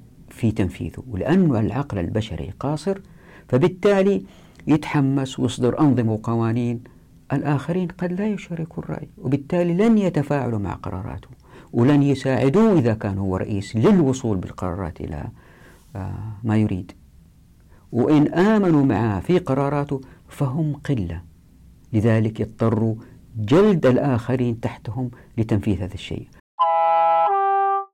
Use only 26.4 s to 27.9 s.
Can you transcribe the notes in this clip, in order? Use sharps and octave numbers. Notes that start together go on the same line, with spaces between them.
E5 G#5 B5
G4